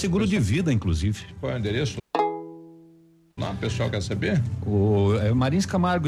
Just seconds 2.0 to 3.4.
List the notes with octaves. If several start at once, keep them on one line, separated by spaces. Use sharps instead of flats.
E3 G#4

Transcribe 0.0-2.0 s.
seguro de pessoal? vida, inclusive. Qual é o endereço